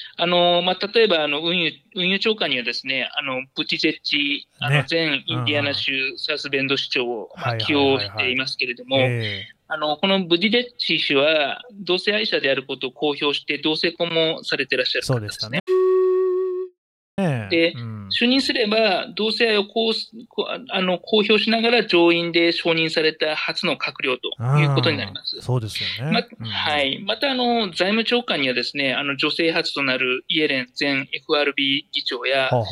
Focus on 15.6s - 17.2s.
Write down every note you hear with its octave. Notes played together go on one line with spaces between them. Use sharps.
F#4